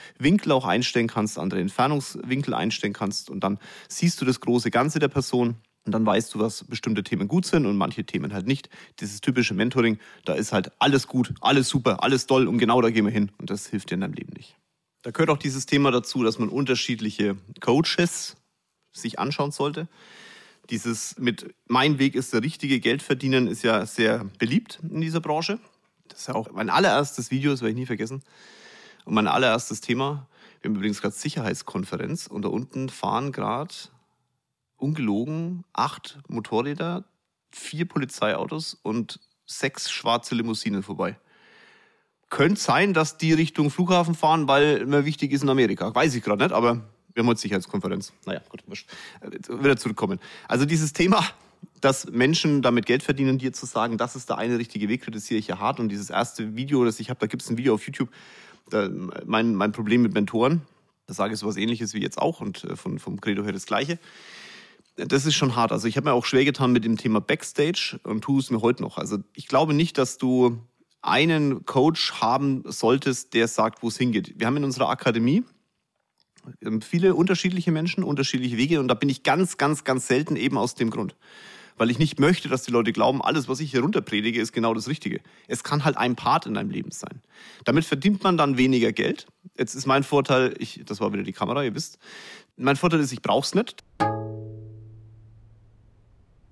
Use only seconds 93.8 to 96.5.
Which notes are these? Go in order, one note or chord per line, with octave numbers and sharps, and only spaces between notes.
A2 G#4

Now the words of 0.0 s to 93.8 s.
Winkel auch einstellen kannst, andere Entfernungswinkel einstellen kannst und dann siehst du das große Ganze der Person und dann weißt du, was bestimmte Themen gut sind und manche Themen halt nicht. Dieses typische Mentoring, da ist halt alles gut, alles super, alles toll und genau da gehen wir hin. Und das hilft dir in deinem Leben nicht. Da gehört auch dieses Thema dazu, dass man unterschiedliche Coaches sich anschauen sollte. Dieses mit mein Weg ist der richtige Geld verdienen ist ja sehr beliebt in dieser Branche. Das ist ja auch mein allererstes Video, das werde ich nie vergessen. Und mein allererstes Thema. Wir haben übrigens gerade Sicherheitskonferenz und da unten fahren gerade ungelogen acht Motorräder, vier Polizeiautos und sechs schwarze Limousinen vorbei. Könnte sein, dass die Richtung Flughafen fahren, weil immer wichtig ist in Amerika. Weiß ich gerade nicht, aber wir haben heute Sicherheitskonferenz. Naja, gut, wurscht. Wieder zurückkommen. Also dieses Thema, dass Menschen damit Geld verdienen, dir zu sagen, das ist der eine richtige Weg, kritisiere ich ja hart. Und dieses erste Video, das ich habe, da gibt es ein Video auf YouTube, da, mein, mein Problem mit Mentoren, da sage ich so was ähnliches wie jetzt auch und äh, von, vom Credo her das Gleiche das ist schon hart. Also ich habe mir auch schwer getan mit dem Thema Backstage und tue es mir heute noch. Also ich glaube nicht, dass du einen Coach haben solltest, der sagt, wo es hingeht. Wir haben in unserer Akademie viele unterschiedliche Menschen, unterschiedliche Wege und da bin ich ganz, ganz, ganz selten eben aus dem Grund. Weil ich nicht möchte, dass die Leute glauben, alles, was ich hier runter predige, ist genau das Richtige. Es kann halt ein Part in deinem Leben sein. Damit verdient man dann weniger Geld. Jetzt ist mein Vorteil, ich, das war wieder die Kamera, ihr wisst, mein Vorteil ist, ich brauche es nicht.